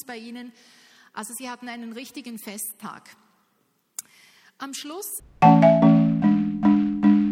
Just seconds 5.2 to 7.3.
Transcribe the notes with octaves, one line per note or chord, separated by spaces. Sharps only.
E3 A3 C#4 F#5 A5
E5 G#5
E3 A3 C#4
G#3 D4
G#3 D4
G#3 D4